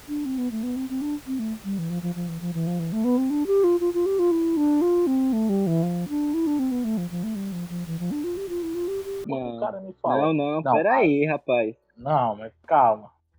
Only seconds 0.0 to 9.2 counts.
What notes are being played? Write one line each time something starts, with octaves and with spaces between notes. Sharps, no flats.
D4
C4
B3
A3
B3
C4
C4
D4
C4
A3
G3
E3
F3
F3
F3
E3
F3
E3
F3
E3
A3
B3
C4
D4
G4
F4
F4
F4
G4
F4
E4
D4
F4
C4
A3
G3
E3
F3
D4
E4
D4
C4
B3
A3
F3
F3
A3
G3
F3
F3
E3
F3
D4
F4
G4
F4
E4
F4
G4
G4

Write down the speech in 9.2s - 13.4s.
quando não, o cara me fala. Não, não, não peraí, rapaz. Não, mas calma.